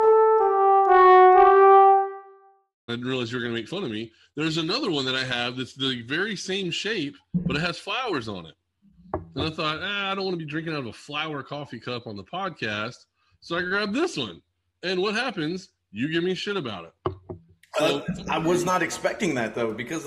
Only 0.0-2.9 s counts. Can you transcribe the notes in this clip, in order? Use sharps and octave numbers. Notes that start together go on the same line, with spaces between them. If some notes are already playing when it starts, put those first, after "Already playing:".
Already playing: A4
G4
F#4
G4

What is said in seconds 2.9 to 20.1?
I didn't realize you were going to make fun of me. There's another one that I have that's the very same shape, but it has flowers on it. And I thought, ah, I don't want to be drinking out of a flower coffee cup on the podcast. So I grabbed this one. And what happens? You give me shit about it. Uh, I was not expecting that though, because